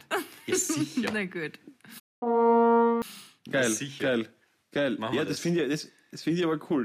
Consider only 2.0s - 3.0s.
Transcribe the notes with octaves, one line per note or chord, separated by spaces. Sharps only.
A#3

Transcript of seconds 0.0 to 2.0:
gut. Ja, sicher. Na gut.